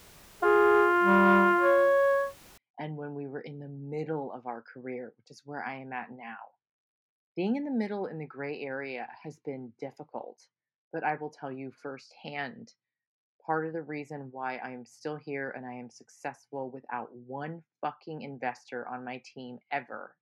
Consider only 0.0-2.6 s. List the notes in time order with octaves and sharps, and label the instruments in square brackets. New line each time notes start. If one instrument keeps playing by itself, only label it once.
[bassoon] F4 [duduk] G#4
[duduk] G3
C#5